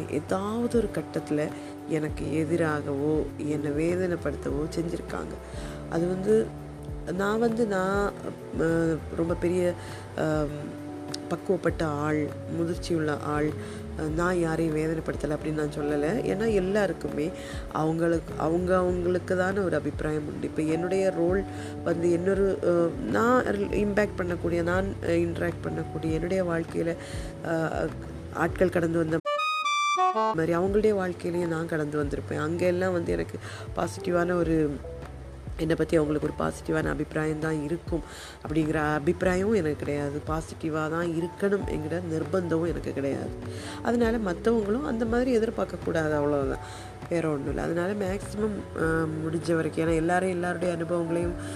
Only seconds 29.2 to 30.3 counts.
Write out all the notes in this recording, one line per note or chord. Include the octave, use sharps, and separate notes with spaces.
D5
D#6
D6
F#4
A3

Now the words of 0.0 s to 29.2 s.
ஏதாவது ஒரு கட்டத்தில் எனக்கு எதிராகவோ என்னை வேதனைப்படுத்தவோ செஞ்சுருக்காங்க. அது வந்து நான் வந்து நான் ரொம்ப பெரிய பக்குவப்பட்ட ஆள் முதிர்ச்சியுள்ள ஆள் நான் யாரையும் வேதனைப்படுத்தலை அப்படின்னு நான் சொல்லலை. ஏன்னா எல்லாருக்குமே அவங்களுக்கு அவங்க அவங்களுக்கு தானே ஒரு அபிப்பிராயம் உண்டு. இப்போ என்னுடைய ரோல் வந்து இன்னொரு நான் இம்பேக்ட் பண்ணக்கூடிய நான் இன்ட்ராக்ட் பண்ணக்கூடிய என்னுடைய வாழ்க்கையில் ஆட்கள் கடந்து வந்த